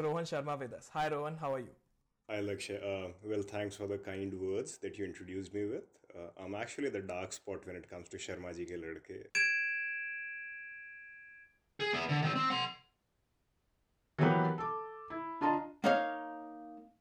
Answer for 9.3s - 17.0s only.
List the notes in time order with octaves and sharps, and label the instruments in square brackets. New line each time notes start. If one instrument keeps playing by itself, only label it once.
[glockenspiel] G#6 D7 E7
[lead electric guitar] G#4
B3 E4
D3
D#3 C4
C4
F#5 C6
[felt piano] E3 F#3 A#3 B3 G4 B4
A4 D6
E4
D4 F4 D#5 A5 A#5
[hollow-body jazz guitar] A#3 D#4 C#5 F5